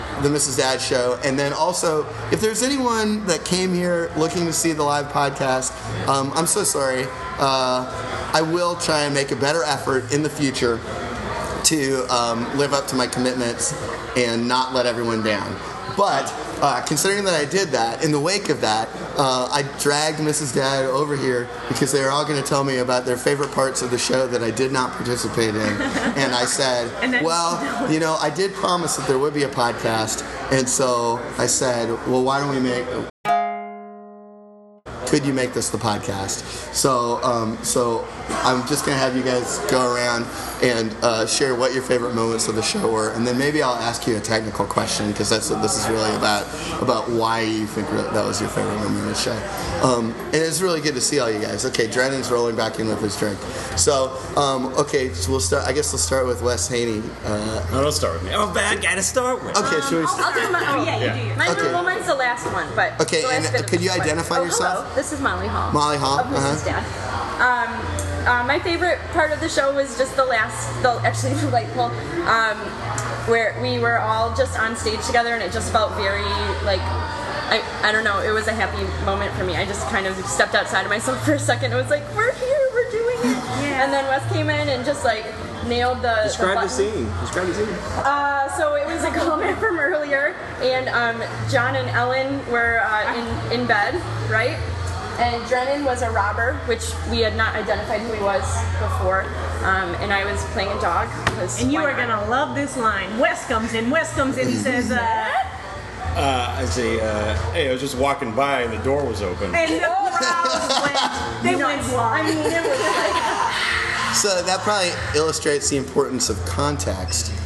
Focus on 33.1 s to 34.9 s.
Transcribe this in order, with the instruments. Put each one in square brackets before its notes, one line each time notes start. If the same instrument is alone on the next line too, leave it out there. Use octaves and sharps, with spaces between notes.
[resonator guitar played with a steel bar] G#3 F5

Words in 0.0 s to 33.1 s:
the Mrs. Dad show. And then also, if there's anyone that came here looking to see the live podcast, um, I'm so sorry. Uh, I will try and make a better effort in the future to um, live up to my commitments and not let everyone down. But uh, considering that I did that, in the wake of that, uh, I dragged Mrs. Dad over here because they were all going to tell me about their favorite parts of the show that I did not participate in. and I said, And well, you know, I did promise that there would be a podcast. And so I said, well, why don't we make,